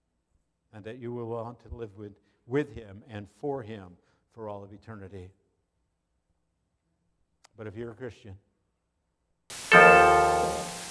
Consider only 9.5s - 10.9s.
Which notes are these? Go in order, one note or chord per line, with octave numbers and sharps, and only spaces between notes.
D#2 F3 A4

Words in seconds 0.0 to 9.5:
And that you will want to live with, with Him and for Him for all of eternity. But if you're a Christian,